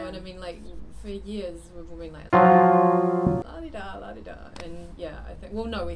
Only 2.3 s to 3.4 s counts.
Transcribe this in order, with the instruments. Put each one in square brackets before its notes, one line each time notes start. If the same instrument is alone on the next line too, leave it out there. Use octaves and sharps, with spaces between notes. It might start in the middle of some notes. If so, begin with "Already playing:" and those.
[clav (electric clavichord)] F3 F#3 F4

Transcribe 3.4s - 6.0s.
la di da la di da, and yeah, I think. Well, no, we